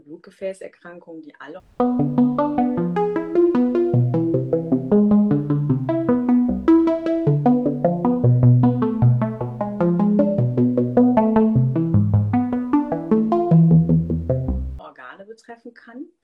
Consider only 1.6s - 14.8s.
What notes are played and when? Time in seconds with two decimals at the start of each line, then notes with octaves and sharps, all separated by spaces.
1.80 B3
1.99 D3
2.18 B3
2.38 D4
2.58 B3
2.77 F3
2.96 G#4
3.16 E4
3.35 F4
3.55 B3
3.75 F4
3.93 B2
4.14 E3
4.34 C3
4.53 E3
4.72 C3
4.92 G#3
5.11 G#3
5.31 D3
5.50 D3
5.69 C3
5.89 E4
6.09 B3
6.29 B3
6.48 C2
6.68 E4
6.87 E4
7.06 E4
7.27 D3
7.46 B3
7.66 D3
7.84 F3
8.05 B3
8.24 B2
8.43 B2
8.63 B3
8.82 A3
9.02 B2
9.22 A3
9.41 B2
9.61 G#3
9.80 F3
10.00 G#3
10.19 D4
10.38 B2
10.57 B2
10.78 B2
10.97 B3
11.17 A3
11.36 A3
11.55 C3
11.76 E3
11.94 G#2
12.14 G#2
12.33 B3
12.53 B3
12.73 D4
12.92 E3
13.11 A3
13.32 F4
13.51 E3
13.71 E2
13.89 E2
14.10 E2
14.29 C3
14.48 C2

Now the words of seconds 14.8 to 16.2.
Organe betreffen kann.